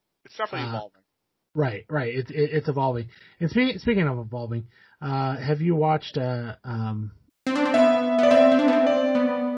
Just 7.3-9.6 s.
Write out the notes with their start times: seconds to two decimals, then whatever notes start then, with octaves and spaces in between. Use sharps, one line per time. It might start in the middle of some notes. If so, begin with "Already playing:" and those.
7.47 C4
7.55 D4
7.65 C4
7.74 B3 E5
8.18 B3 D5
8.31 C4 E5
8.52 C4
8.59 D4
8.68 B3
8.73 C4
8.87 D5
9.15 B3